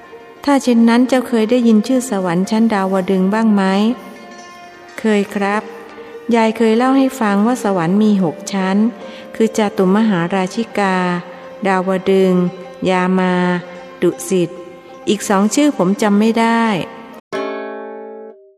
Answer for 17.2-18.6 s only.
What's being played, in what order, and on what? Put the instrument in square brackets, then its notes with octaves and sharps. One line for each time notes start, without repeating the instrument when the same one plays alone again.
[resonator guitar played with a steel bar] A3 C#4 [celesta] G4 D#5